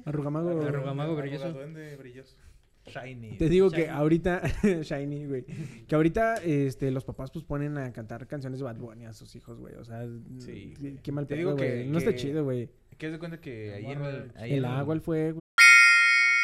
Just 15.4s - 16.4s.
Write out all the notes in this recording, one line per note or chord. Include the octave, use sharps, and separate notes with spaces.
F6 A#6 C7 C#7 D#7